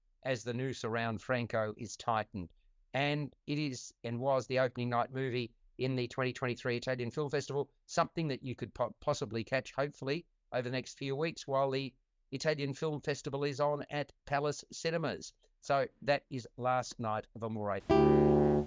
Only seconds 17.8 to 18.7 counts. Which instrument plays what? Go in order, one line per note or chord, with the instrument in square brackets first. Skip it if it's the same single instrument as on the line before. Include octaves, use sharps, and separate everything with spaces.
[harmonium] D2 [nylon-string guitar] E4 G4